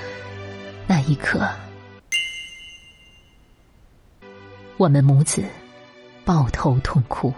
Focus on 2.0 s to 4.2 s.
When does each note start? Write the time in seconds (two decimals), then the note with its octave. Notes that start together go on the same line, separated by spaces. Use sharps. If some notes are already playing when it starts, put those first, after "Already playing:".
2.12 C7 F7 F#7